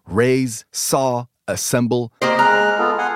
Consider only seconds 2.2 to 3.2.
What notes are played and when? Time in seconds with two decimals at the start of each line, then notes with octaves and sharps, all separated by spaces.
2.22 A#3 G4 C5 D#5
2.39 G#3 A#5 F6 F#6
2.79 B3 F4 A4
2.98 F#5 G#5 C6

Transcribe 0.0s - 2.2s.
raise, saw, assemble,